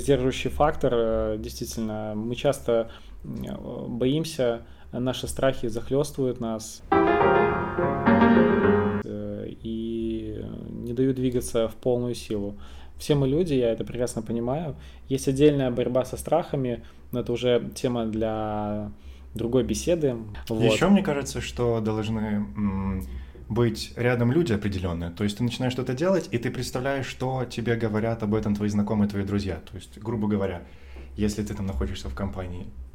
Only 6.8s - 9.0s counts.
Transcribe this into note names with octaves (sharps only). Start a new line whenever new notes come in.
F2 E4 G4
F4 G#4
C#3 F3 G4 A#4
F4 G#4
F2
C#3 F3
G2 A#3 C#4
G3 A#3
F3 G#3
G3
G2 G#3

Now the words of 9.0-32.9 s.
э, и не дают двигаться в полную силу. Все мы люди, я это прекрасно понимаю. Есть отдельная борьба со страхами, но это уже тема для другой беседы. Вот. Еще мне кажется, что должны быть рядом люди определенные. То есть ты начинаешь что-то делать, и ты представляешь, что тебе говорят об этом твои знакомые, твои друзья. То есть, грубо говоря, если ты там находишься в компании